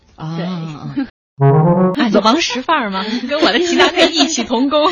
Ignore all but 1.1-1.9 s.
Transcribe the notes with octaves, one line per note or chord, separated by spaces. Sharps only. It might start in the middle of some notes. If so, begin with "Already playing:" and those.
C#3
D#3
F3
F#3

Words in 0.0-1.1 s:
啊，